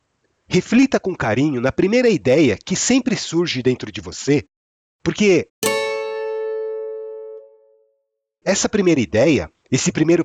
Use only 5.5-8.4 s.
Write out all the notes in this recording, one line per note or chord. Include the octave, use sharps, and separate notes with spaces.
A4 C#5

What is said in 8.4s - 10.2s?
essa primeira ideia, esse primeiro